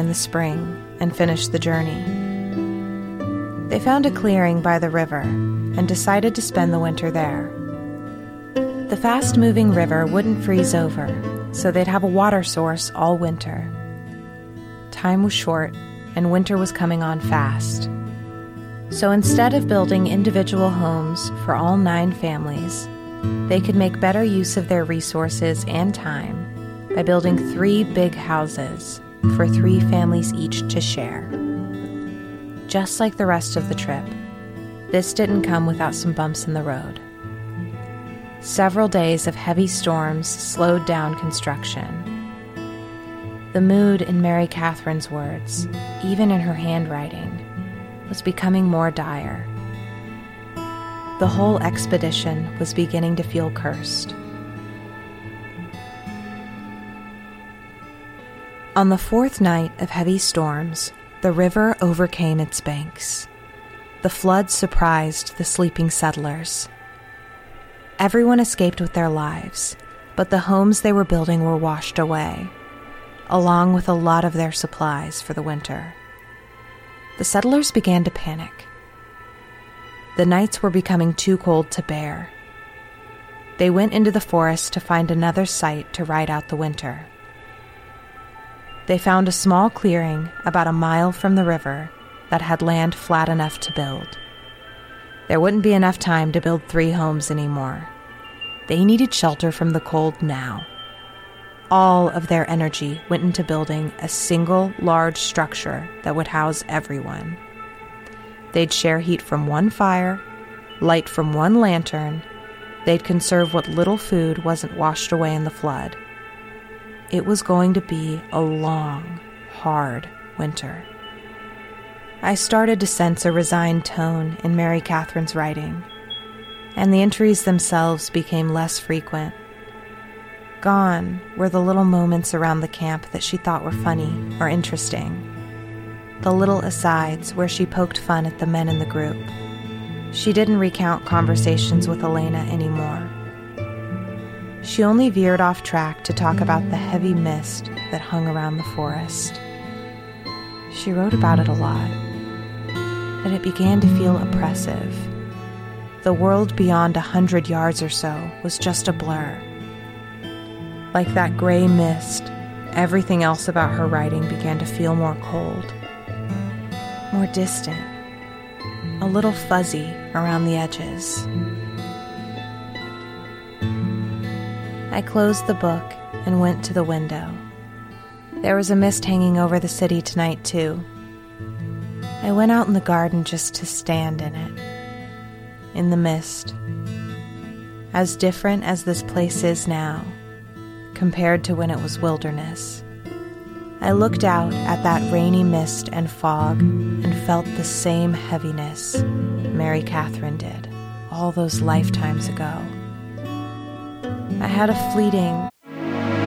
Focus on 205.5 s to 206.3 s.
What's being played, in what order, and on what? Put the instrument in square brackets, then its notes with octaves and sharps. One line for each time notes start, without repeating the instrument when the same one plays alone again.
[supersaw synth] G#2 D#3 A#3 C#4 E4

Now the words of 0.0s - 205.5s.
in the spring and finish the journey. They found a clearing by the river and decided to spend the winter there. The fast moving river wouldn't freeze over, so they'd have a water source all winter. Time was short, and winter was coming on fast. So instead of building individual homes for all nine families, they could make better use of their resources and time by building three big houses for three families each to share. Just like the rest of the trip, this didn't come without some bumps in the road. Several days of heavy storms slowed down construction. The mood in Mary Catherine's words, even in her handwriting, was becoming more dire. The whole expedition was beginning to feel cursed. On the fourth night of heavy storms, the river overcame its banks. The flood surprised the sleeping settlers. Everyone escaped with their lives, but the homes they were building were washed away, along with a lot of their supplies for the winter the settlers began to panic. The nights were becoming too cold to bear. They went into the forest to find another site to ride out the winter. They found a small clearing about a mile from the river that had land flat enough to build. There wouldn't be enough time to build three homes anymore. They needed shelter from the cold now all of their energy went into building a single large structure that would house everyone. They'd share heat from one fire, light from one lantern, they'd conserve what little food wasn't washed away in the flood. It was going to be a long, hard winter. I started to sense a resigned tone in Mary Catherine's writing. And the entries themselves became less frequent. Gone were the little moments around the camp that she thought were funny or interesting. The little asides where she poked fun at the men in the group. She didn't recount conversations with Elena anymore. She only veered off track to talk about the heavy mist that hung around the forest. She wrote about it a lot, that it began to feel oppressive. The world beyond a hundred yards or so was just a blur. Like that gray mist, everything else about her writing began to feel more cold, more distant, a little fuzzy around the edges. I closed the book and went to the window. There was a mist hanging over the city tonight, too. I went out in the garden just to stand in it, in the mist. As different as this place is now, compared to when it was wilderness. I looked out at that rainy mist and fog and felt the same heaviness Mary Catherine did all those lifetimes ago. I had a fleeting